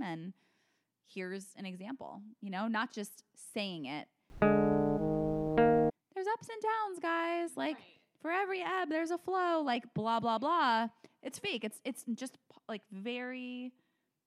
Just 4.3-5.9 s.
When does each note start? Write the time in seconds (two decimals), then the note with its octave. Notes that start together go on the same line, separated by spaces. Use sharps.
4.42 D3 G#3
4.99 D#3
5.58 A#3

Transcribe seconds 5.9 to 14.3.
There's ups and downs, guys. Like for every ebb, there's a flow. Like blah blah blah. It's fake. It's it's just like very